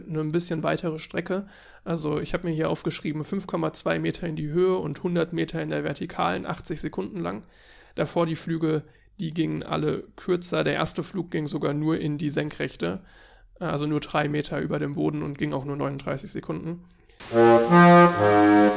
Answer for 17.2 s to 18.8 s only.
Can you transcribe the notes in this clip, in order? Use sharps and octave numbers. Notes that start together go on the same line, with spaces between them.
A#2
F3
G#2